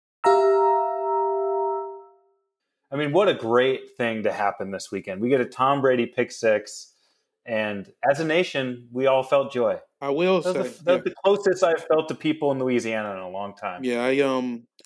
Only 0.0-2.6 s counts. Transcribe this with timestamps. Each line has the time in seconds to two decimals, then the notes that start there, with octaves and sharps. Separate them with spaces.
0.24 G4 E5 F5 A#5 E6